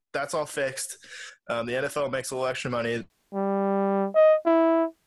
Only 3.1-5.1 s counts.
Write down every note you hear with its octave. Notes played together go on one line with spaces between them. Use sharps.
G3
D#5
E4